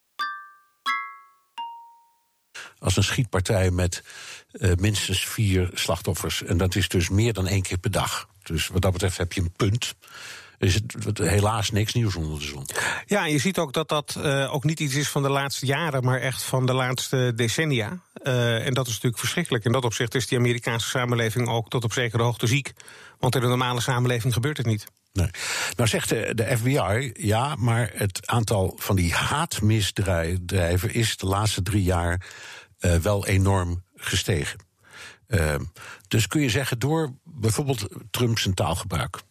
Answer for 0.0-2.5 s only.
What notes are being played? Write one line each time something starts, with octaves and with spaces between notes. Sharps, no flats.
D6 G6 A6
C#6 E6 G#6 B6 C7
A#5